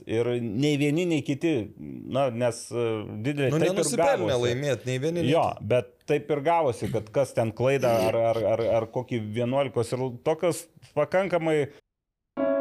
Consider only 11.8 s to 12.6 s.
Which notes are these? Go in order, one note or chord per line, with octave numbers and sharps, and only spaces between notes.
C#4 E4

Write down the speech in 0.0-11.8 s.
Ir nei vieni, nei kiti, na, nes uh, didelė nu nenusipelnė laimėti, nei vieni. nei Jo, bet taip ir gavosi, kad kas ten klaida ar, ar, ar, ar kokį 11 ir tokios pakankamai